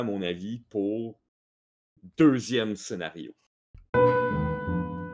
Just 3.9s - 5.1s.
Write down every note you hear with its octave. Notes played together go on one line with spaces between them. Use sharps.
B2 A#3 D4 B4
D#2 D#3 G#3
F2 F3 B3 D4